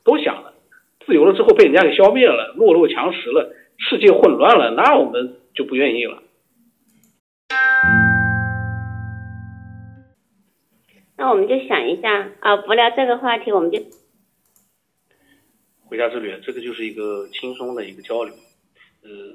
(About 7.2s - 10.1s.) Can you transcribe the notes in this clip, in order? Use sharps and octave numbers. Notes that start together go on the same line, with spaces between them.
C4
F2 A2